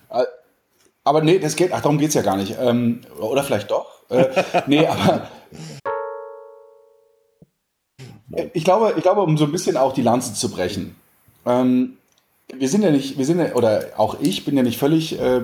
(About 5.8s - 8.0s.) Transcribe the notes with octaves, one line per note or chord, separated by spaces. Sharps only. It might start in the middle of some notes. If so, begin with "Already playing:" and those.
A4 A#4 C#5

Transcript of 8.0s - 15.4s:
ich glaube, ich glaube, um so ein bisschen auch die Lanze zu brechen. Ähm, wir sind ja nicht, wir sind ja, oder auch ich bin ja nicht völlig äh,